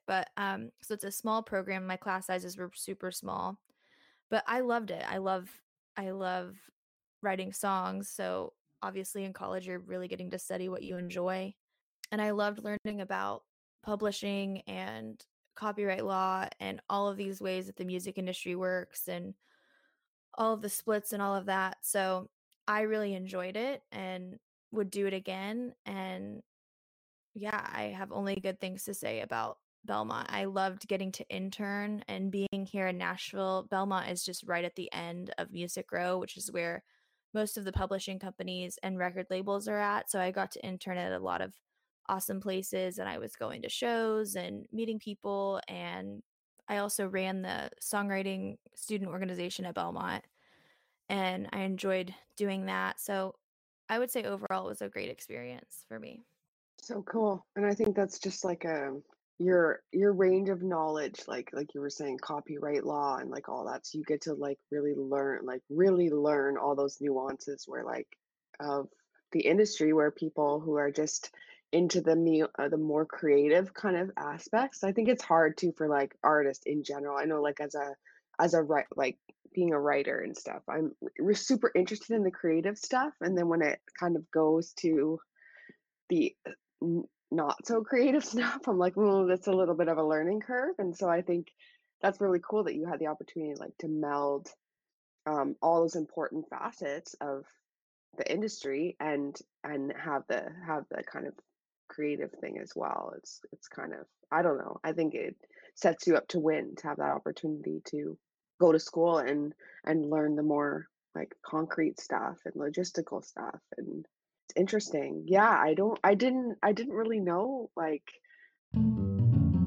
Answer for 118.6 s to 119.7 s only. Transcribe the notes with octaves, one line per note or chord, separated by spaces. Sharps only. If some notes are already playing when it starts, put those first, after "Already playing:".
E1 A3
G2
A#2
F2 A2 D3 C#4
F2 F#3 C4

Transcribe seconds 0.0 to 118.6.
But um so it's a small program. My class sizes were super small. But I loved it. I love I love writing songs. So obviously in college you're really getting to study what you enjoy. And I loved learning about publishing and copyright law and all of these ways that the music industry works and all of the splits and all of that. So I really enjoyed it and would do it again. And yeah, I have only good things to say about Belmont. I loved getting to intern and being here in Nashville. Belmont is just right at the end of Music Row, which is where most of the publishing companies and record labels are at. So I got to intern at a lot of awesome places and I was going to shows and meeting people. And I also ran the songwriting student organization at Belmont and I enjoyed doing that. So I would say overall it was a great experience for me. So cool. And I think that's just like a um, your your range of knowledge like like you were saying copyright law and like all that so you get to like really learn like really learn all those nuances where like of the industry where people who are just into the uh, the more creative kind of aspects i think it's hard too for like artists in general i know like as a as a right like being a writer and stuff i'm super interested in the creative stuff and then when it kind of goes to the uh, not so creative stuff, I'm like, well, that's a little bit of a learning curve. And so I think that's really cool that you had the opportunity like to meld um, all those important facets of the industry and and have the have the kind of creative thing as well. It's it's kind of I don't know. I think it sets you up to win to have that opportunity to go to school and and learn the more like concrete stuff and logistical stuff and it's interesting. Yeah, I don't I didn't I didn't really know like